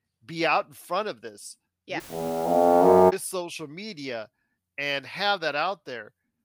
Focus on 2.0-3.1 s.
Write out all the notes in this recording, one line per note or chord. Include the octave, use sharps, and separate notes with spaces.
E2
F2
F#2